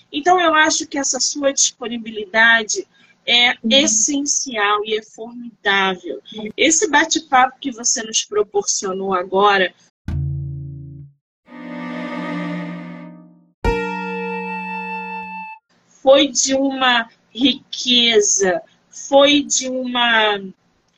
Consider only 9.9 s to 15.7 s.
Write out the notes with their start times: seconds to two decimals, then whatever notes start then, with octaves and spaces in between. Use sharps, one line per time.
10.08 E2 C#3
11.48 F3 B3 D4 D#4
13.64 F#3 D4 A#4 A5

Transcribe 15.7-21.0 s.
foi de uma riqueza, foi de uma